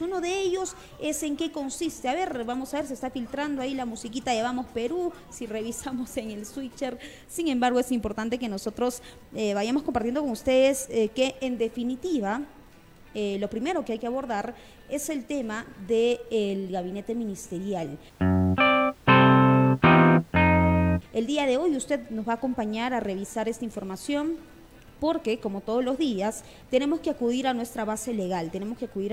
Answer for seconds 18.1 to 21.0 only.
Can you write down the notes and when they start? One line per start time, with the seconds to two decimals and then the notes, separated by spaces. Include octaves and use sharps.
18.21 F#2
18.58 C4 D5
19.08 C3 G3 C4 A4 C5
19.84 E3 B3 C4 D#4 F4 G4
20.34 F2 D#4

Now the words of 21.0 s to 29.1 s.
El día de hoy usted nos va a acompañar a revisar esta información porque, como todos los días, tenemos que acudir a nuestra base legal, tenemos que acudir